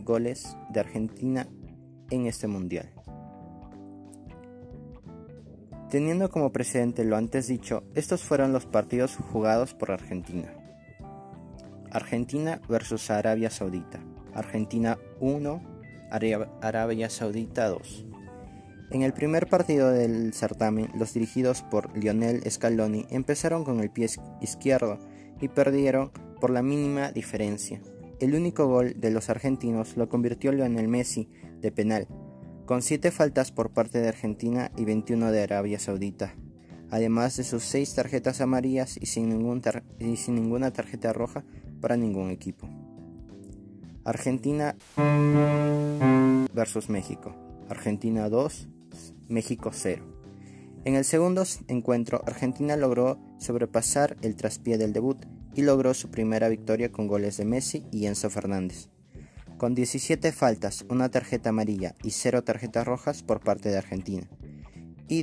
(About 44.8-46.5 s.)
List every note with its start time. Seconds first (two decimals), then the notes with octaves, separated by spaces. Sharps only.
44.98 D3
45.33 D3
46.01 C3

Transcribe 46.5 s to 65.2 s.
versus México. Argentina 2, México 0. En el segundo encuentro, Argentina logró sobrepasar el traspié del debut y logró su primera victoria con goles de Messi y Enzo Fernández. Con 17 faltas, una tarjeta amarilla y 0 tarjetas rojas por parte de Argentina. Y